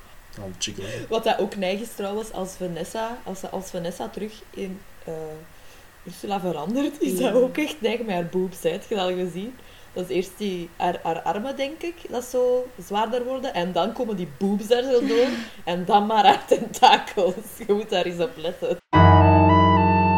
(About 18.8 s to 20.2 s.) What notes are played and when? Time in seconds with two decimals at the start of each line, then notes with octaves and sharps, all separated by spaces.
18.93 F#2 E3 G#3 D#4 F#4 B5
19.21 A5
19.49 B5
19.77 A5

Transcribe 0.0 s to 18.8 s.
Dan chicken. Wat dat ook neig is trouwens, als Vanessa, als, als Vanessa terug in eh, Ursula verandert, is Ja. dat ook echt neig met haar boobs. hè. Heb je dat al gezien? Dat is eerst die, haar, haar armen, denk ik, dat zo zwaarder worden. En dan komen die boobs daar zo door. En dan maar haar tentakels. Je moet daar eens op letten.